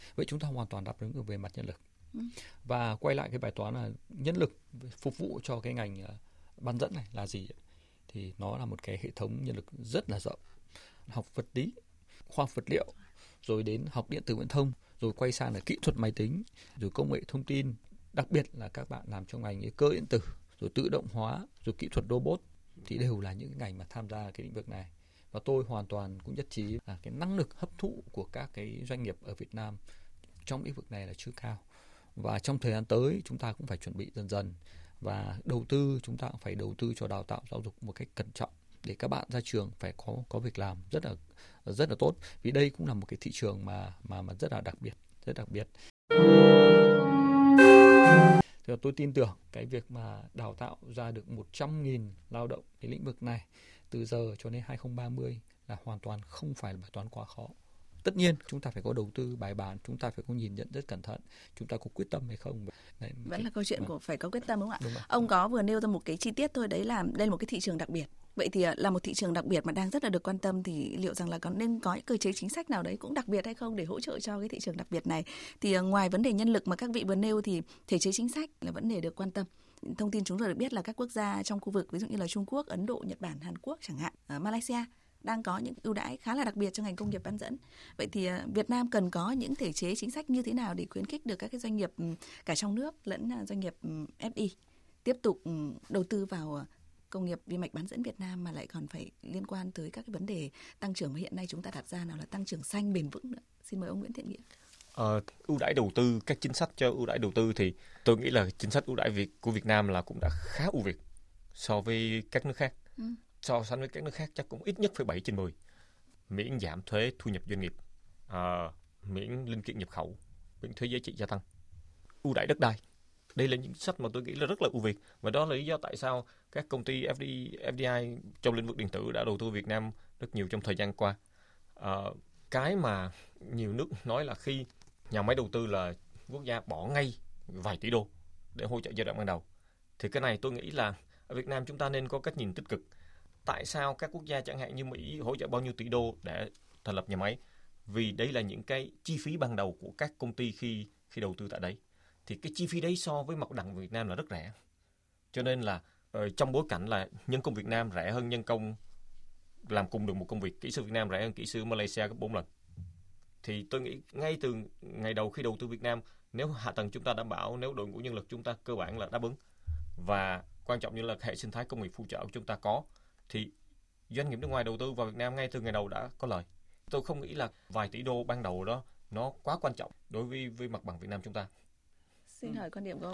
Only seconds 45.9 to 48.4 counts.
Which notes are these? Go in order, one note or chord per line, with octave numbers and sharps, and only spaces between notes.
D3 E3 G3 A#4
C#4
G4 C5
D#3 F3 F#3 G5